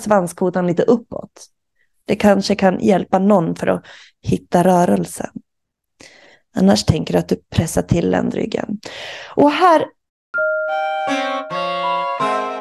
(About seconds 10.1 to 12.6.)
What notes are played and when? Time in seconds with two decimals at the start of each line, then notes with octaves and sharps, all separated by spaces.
10.34 D#5 F6
10.69 G5
11.07 C4 C#4 C#5
11.51 F3 C#5 F5
11.83 B5
12.20 G#3 C4 A#4 E5 F#5 C6